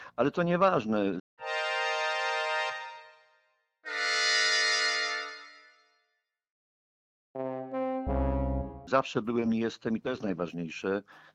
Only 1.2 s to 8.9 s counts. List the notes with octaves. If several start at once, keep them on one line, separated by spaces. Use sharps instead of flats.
A#4 C5 D#5 G5 A5 A#5
D4 A4 B4 D#5 F5
C3
C4
C2 C#3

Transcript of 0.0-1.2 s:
ale to nieważne.